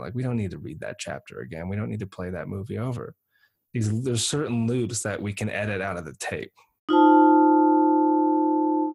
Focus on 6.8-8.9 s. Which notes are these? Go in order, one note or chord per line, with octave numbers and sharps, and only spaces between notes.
D#4 F4 C5 A5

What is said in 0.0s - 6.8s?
Like we don't need to read that chapter again. We don't need to play that movie over. These there's certain loops that we can edit out of the tape.